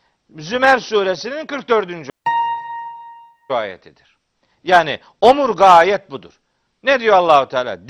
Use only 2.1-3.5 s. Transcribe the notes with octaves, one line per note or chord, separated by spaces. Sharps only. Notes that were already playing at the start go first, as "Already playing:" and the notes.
A#5